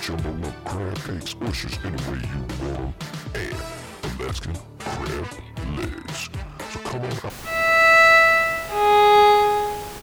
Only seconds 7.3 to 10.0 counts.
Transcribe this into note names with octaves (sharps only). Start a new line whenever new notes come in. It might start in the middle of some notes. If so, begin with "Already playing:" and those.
E5
G#4